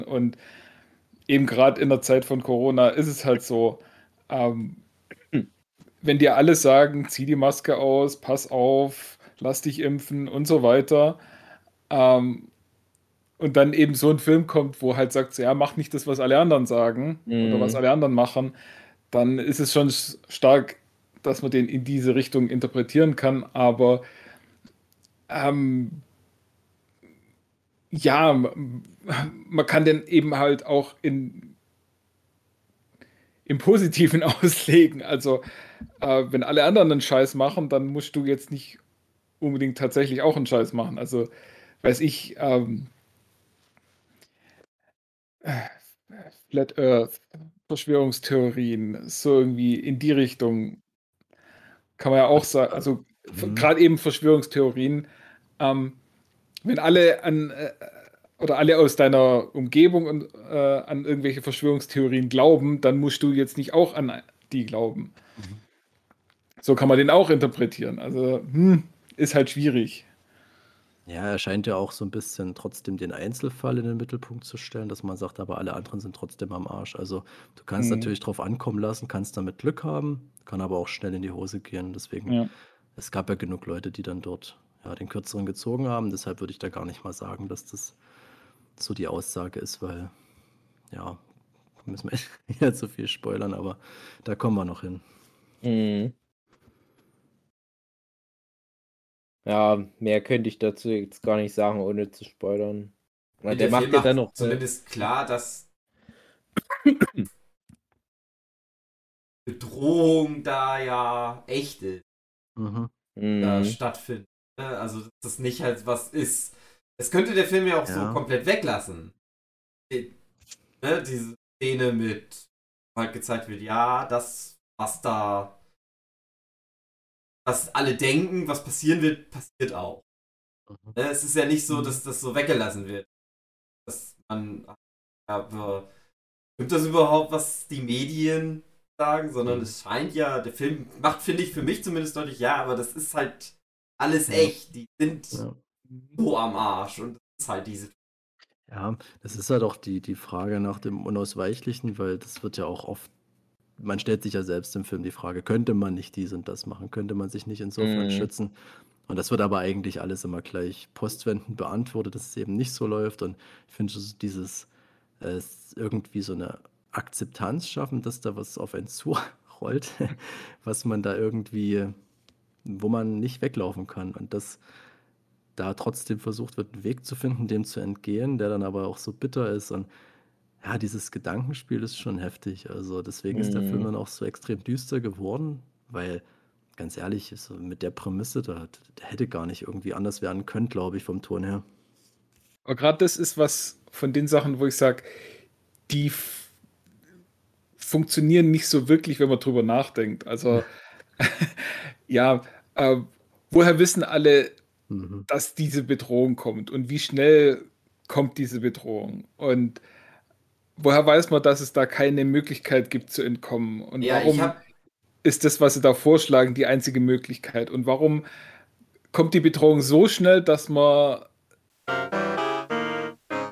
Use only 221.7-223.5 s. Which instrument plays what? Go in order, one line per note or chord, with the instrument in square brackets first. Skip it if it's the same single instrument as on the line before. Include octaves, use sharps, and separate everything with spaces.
[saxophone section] F#2 C3 A#4 F5
G2 E3 F#3 G3
C#3 E4 G4 G#4
A2 D#3 A#3
G#2 C#3 C4 C#4 D#4